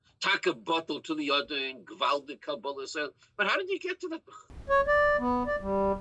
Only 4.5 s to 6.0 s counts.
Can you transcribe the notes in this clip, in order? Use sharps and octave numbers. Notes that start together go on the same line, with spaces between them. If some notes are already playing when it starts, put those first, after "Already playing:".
C#5
D5
B3
D5
G3